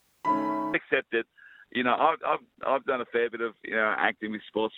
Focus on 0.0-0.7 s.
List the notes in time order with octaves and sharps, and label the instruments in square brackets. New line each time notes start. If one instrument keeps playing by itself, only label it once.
[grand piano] D#3 A3 C#4 [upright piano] B5